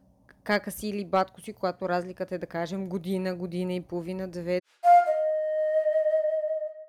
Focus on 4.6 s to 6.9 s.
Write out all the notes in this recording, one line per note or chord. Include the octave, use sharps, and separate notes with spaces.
F5
D#5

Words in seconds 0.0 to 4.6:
кака си или батко си, когато разликата е да кажем година, година и половина, две,